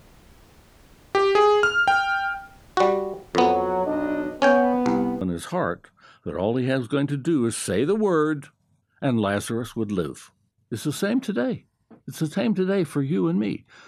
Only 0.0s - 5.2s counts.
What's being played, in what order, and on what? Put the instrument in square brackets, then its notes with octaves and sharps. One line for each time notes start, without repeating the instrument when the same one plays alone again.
[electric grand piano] G4
G#4
F6
G5
[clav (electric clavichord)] G3 F#4
[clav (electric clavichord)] F2 B3 [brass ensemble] F#3
[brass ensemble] B1 D4 D#5
[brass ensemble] B3 [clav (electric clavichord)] C#4 C#5 G5
[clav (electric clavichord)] C2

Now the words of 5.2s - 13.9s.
in his heart that all he was going to do is say the word and Lazarus would live. It's the same today. It's the same today for you and me.